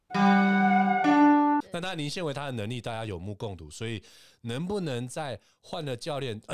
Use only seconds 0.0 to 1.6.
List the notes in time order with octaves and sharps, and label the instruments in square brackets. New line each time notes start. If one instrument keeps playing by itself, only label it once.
[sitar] G3 [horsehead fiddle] F#5
[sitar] D4